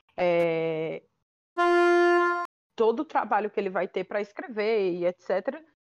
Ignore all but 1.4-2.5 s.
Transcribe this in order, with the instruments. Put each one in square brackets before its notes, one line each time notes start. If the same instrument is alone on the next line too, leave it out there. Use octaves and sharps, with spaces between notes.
[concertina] F4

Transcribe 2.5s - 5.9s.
todo o trabalho que ele vai ter para escrever e etc.